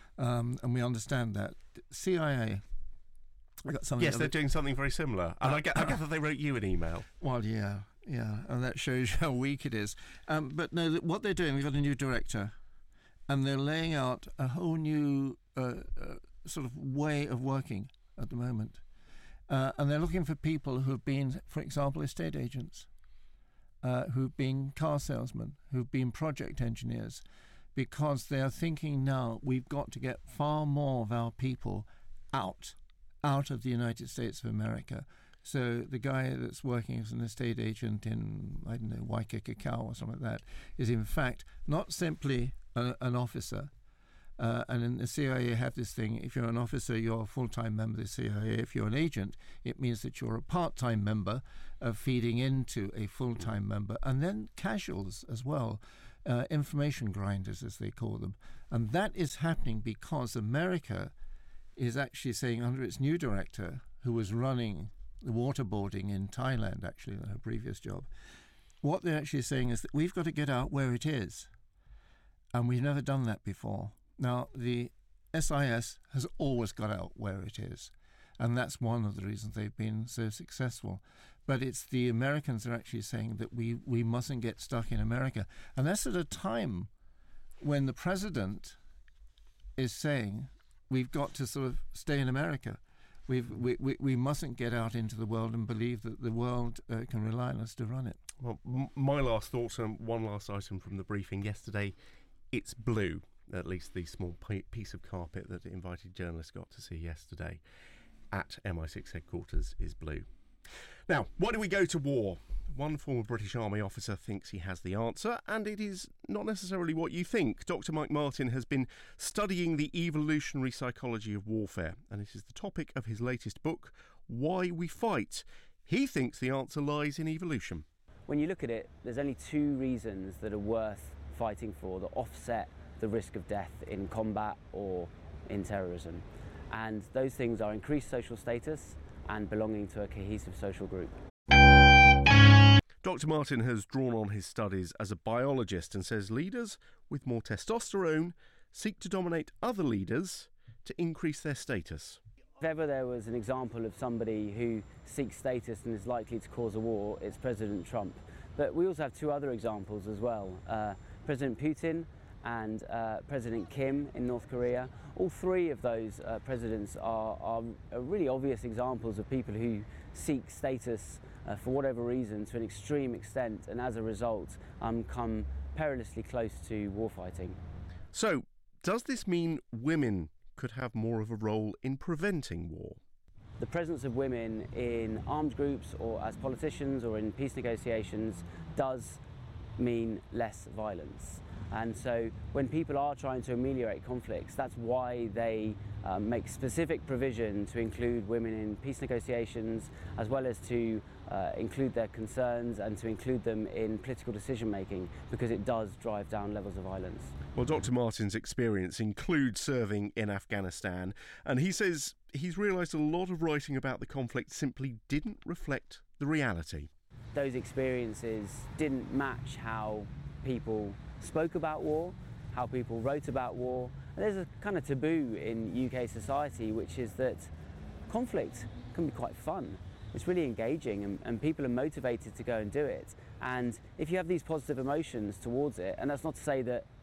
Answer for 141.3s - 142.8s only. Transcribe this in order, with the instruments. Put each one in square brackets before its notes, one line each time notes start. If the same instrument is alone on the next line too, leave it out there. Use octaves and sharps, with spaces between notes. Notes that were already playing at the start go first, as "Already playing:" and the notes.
[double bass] C#2 [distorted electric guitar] G5
[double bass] G#2 [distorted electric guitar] C#4 G#5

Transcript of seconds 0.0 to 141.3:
um, and we understand that. CIA. I got something. Yes, they're doing something very similar. And uh, I, I gather they wrote you an email. Well, yeah, yeah, and that shows how weak it is. Um, but no, what they're doing, we've got a new director, and they're laying out a whole new. Uh, uh, sort of way of working at the moment. Uh, and they're looking for people who've been, for example, estate agents, uh, who've been car salesmen, who've been project engineers, because they are thinking now we've got to get far more of our people out, out of the United States of America. So the guy that's working as an estate agent in, I don't know, Waikiki Cow or something like that, is in fact not simply a, an officer, uh, and in the CIA, have this thing if you're an officer, you're a full time member of the CIA. If you're an agent, it means that you're a part time member of feeding into a full time member. And then casuals as well, uh, information grinders, as they call them. And that is happening because America is actually saying, under its new director, who was running the waterboarding in Thailand, actually, in her previous job, what they're actually saying is that we've got to get out where it is. And we've never done that before. Now, the SIS has always got out where it is, and that's one of the reasons they've been so successful. But it's the Americans are actually saying that we, we mustn't get stuck in America. And that's at a time when the president is saying we've got to sort of stay in America. We've, we, we, we mustn't get out into the world and believe that the world uh, can rely on us to run it. Well, m- my last thoughts and one last item from the briefing yesterday it's blue at least the small piece of carpet that invited journalists got to see yesterday at MI6 headquarters is blue. Now, why do we go to war? One former British Army officer thinks he has the answer, and it is not necessarily what you think. Dr. Mike Martin has been studying the evolutionary psychology of warfare, and it is the topic of his latest book, Why We Fight. He thinks the answer lies in evolution. When you look at it, there's only two reasons that are worth fighting for that offset the risk of death in combat or in terrorism. And those things are increased social status and belonging to a cohesive social group.